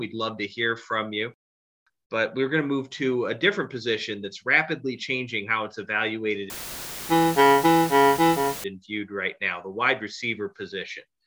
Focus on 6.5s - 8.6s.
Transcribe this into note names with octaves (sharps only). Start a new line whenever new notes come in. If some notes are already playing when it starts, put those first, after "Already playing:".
E3
C#3
E3
C#3
E3
C#3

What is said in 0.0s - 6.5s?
We'd love to hear from you. But we're going to move to a different position that's rapidly changing how it's evaluated